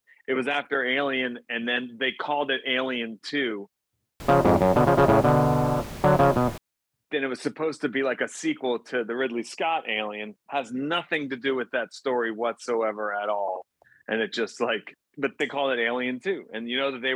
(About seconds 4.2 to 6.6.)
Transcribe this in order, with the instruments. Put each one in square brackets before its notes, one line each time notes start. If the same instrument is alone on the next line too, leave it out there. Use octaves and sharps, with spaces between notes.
[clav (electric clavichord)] C#3 F3
F2 G#2
F#2
B2 D3
C#3 F3
C#3 F3
A2 C#3
B2 D3
D3 F#3
C#3 F3
B2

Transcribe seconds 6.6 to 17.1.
Then it was supposed to be like a sequel to the Ridley Scott Alien. Has nothing to do with that story whatsoever at all, and it just like but they call it Alien Two, And you know that they